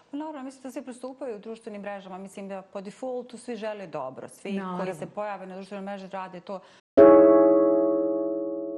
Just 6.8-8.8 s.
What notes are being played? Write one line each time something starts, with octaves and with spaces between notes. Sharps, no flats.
D#4 E4 G#4 C#5 E5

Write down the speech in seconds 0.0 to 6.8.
Pa naravno, mislim da svi pristupaju u društvenim mrežama. Mislim da po defaultu svi žele dobro. Svi naravno. koji se pojave na društvenim mrežama rade to